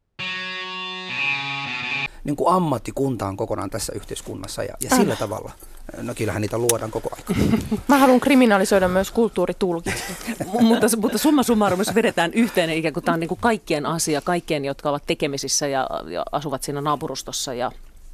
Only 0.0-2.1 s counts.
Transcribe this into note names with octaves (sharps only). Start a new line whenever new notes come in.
F#3
B2
C#3
B2
B2
C#3